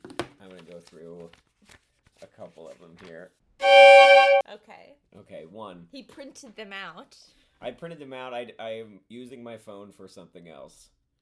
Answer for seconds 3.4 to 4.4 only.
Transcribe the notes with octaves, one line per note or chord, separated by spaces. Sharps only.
C#5 G5